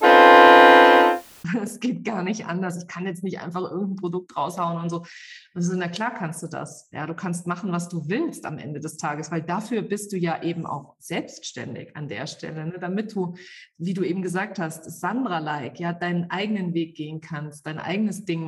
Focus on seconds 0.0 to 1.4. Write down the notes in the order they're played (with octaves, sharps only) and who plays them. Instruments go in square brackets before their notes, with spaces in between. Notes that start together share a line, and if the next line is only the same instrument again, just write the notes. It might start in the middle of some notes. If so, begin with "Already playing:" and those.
[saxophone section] C4 C#4 D#4 F4 A4 B4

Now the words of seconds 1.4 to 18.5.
Es geht gar nicht anders. Ich kann jetzt nicht einfach irgendein Produkt raushauen und so. Und so, na klar kannst du das. Ja, du kannst machen, was du willst am Ende des Tages, weil dafür bist du ja eben auch selbstständig an der Stelle, ne? damit du, wie du eben gesagt hast, Sandra-like, ja, deinen eigenen Weg gehen kannst, dein eigenes Ding